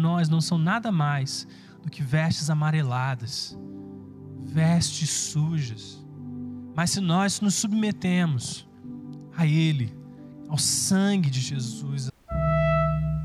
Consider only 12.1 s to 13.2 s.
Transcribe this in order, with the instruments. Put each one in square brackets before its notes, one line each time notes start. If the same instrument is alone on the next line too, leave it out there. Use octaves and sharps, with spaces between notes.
[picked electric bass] C2 D#3 [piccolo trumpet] E5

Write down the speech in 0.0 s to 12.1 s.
nós não são nada mais do que vestes amareladas, vestes sujas. Mas se nós nos submetemos a Ele, ao sangue de Jesus,